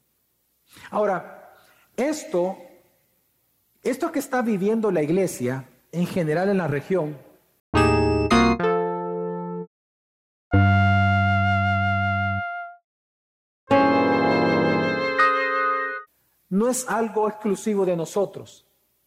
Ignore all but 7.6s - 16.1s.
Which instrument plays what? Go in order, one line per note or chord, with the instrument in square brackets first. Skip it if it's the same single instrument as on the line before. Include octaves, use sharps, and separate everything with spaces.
[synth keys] D#2 A2 D#4 G4 G#4 E7
C2 A#3 F4 F#4 D#6 C7
F3 A4
[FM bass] G2 [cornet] F5
[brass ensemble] G2 A#2 E3 [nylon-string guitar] C#4 [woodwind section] G#4 A4 C5
[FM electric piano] D#6 F#6 A#6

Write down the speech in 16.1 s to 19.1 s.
no es algo exclusivo de nosotros.